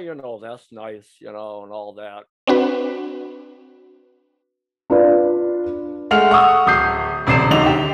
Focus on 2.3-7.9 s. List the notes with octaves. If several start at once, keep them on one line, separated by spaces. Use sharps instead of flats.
C4 D4 F#4 B4
D4 F4 B4 D5
G#3 A3 F#5 F6 F7
F#5 C#6 D#6 E6
D1 D#6 G6 C7
D#1 C3 D4 C7 E7
D1 D3 D#4 F7
G4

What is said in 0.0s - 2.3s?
you know, that's nice, you know, and all that,